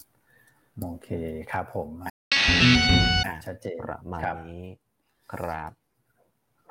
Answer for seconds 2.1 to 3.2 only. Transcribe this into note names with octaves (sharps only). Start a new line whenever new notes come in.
G2 C#4
F2
B2 E3 C#4
D#2 F#5
G#1 F2
D#3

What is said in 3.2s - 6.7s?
ชัดเจนประมาณนี้ครับ